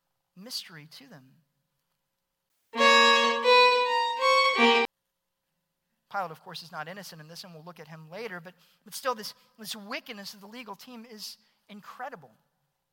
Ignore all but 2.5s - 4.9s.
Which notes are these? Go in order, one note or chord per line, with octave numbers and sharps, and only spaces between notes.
A#3 C#5
B4
A#5
C5 C#6
A#3 G4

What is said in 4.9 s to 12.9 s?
Pilate, of course, is not innocent in this, and we'll look at him later, but, but still, this, this wickedness of the legal team is incredible.